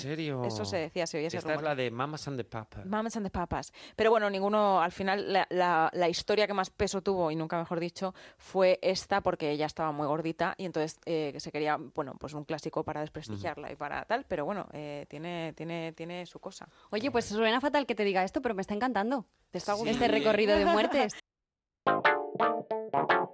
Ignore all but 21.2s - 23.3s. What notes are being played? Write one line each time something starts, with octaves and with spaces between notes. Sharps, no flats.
G#1 C4 C5 D#5 F5
D4 F4 F#4 G#4 A4 D5
A3 A#3 D#4 D5
A3
D#2 C#3
F3 F#3 C#4 E4 G4 A4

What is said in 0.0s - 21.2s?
serio? Eso se decía, se oía ese Esta es la de Mamas and the Papa. Mamas and the Papas. Pero bueno, ninguno, al final, la, la- la historia que más peso tuvo, y nunca mejor dicho, fue esta, porque ella estaba muy gordita y entonces eh, se quería, bueno, pues un clásico para desprestigiarla y para tal, pero bueno, eh, tiene, tiene, tiene su cosa. Oye, pues suena fatal que te diga esto, pero me está encantando. ¿Te está Sí. Este recorrido de muertes.